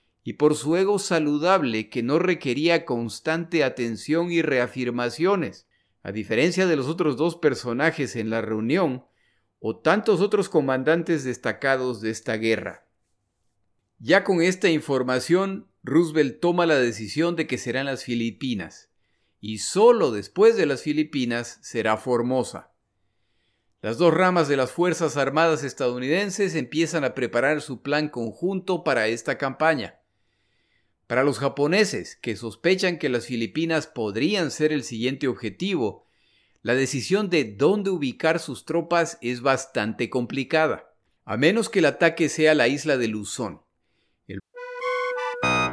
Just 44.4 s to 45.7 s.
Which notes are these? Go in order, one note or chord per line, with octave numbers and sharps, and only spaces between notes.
B4
B4 C6 C#6
A5 B5 D6
B1 G#2 G3 D#6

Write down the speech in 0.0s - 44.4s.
y por su ego saludable que no requería constante atención y reafirmaciones, a diferencia de los otros dos personajes en la reunión o tantos otros comandantes destacados de esta guerra. Ya con esta información, Roosevelt toma la decisión de que serán las Filipinas, y solo después de las Filipinas será Formosa. Las dos ramas de las Fuerzas Armadas estadounidenses empiezan a preparar su plan conjunto para esta campaña. Para los japoneses, que sospechan que las Filipinas podrían ser el siguiente objetivo, la decisión de dónde ubicar sus tropas es bastante complicada, a menos que el ataque sea la isla de Luzón. El